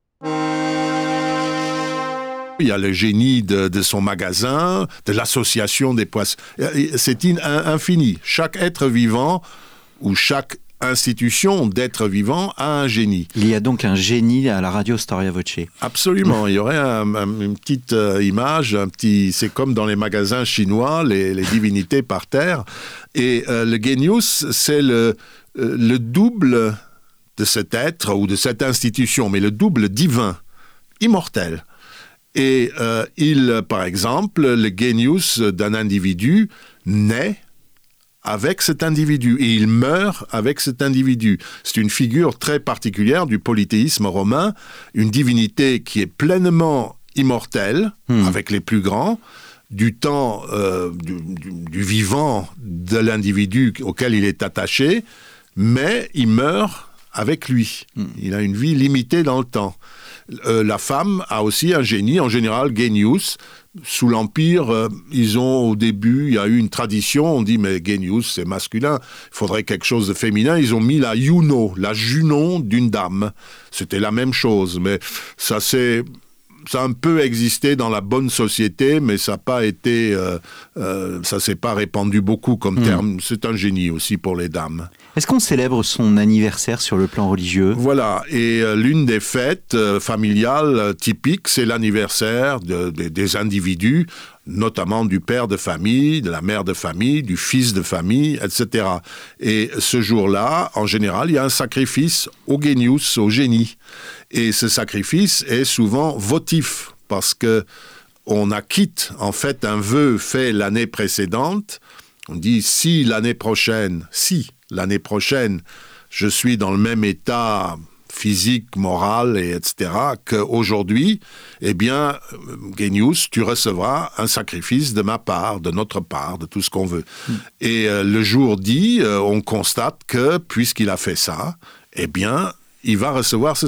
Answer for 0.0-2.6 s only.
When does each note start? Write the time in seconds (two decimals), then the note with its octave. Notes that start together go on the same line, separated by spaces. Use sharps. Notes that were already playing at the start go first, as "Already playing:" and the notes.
0.24 D#3 C4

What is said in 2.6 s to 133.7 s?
il y a le génie de, de son magasin, de l'association des poissons. C'est infini. Chaque être vivant ou chaque institution d'être vivant a un génie. Il y a donc un génie à la radio Storia Voce. Absolument. Il y aurait une petite euh, image, un petit. C'est comme dans les magasins chinois, les, divinités par terre. Et euh, le genius, c'est le, euh, le double de cet être ou de cette institution, mais le double divin, immortel. Et il, par exemple, le genius d'un individu naît avec cet individu et il meurt avec cet individu. C'est une figure très particulière du polythéisme romain, une divinité qui est pleinement immortelle, hmm. avec les plus grands, du temps euh, du, vivant de l'individu auquel il est attaché, mais il meurt avec lui. Hmm. Il a une vie limitée dans le temps. Euh, la femme a aussi un génie, en général genius. Sous l'Empire, euh, ils ont au début, il y a eu une tradition, on dit mais genius c'est masculin, il faudrait quelque chose de féminin. Ils ont mis la Juno, la Junon d'une dame. C'était la même chose, mais ça s'est ça a un peu existé dans la bonne société, mais ça n'a pas été, euh, euh, ça s'est pas répandu beaucoup comme hmm. terme. C'est un génie aussi pour les dames. Est-ce qu'on célèbre son anniversaire sur le plan religieux? Voilà, et euh, l'une des fêtes familiales typiques, c'est l'anniversaire des individus notamment du père de famille, de la mère de famille, du fils de famille, etc. Et ce jour-là, en général, il y a un sacrifice au genius, au génie. Et ce sacrifice est souvent votif, parce que on acquitte en fait un vœu fait l'année précédente. On dit si l'année prochaine, si l'année prochaine, je suis dans le même état physique, morale, et etc., qu'aujourd'hui, eh bien, Genius, tu recevras un sacrifice de ma part, de notre part, de tout ce qu'on veut. Hmm. Et euh, le jour dit, euh, on constate que, puisqu'il a fait ça, eh bien, il va recevoir ce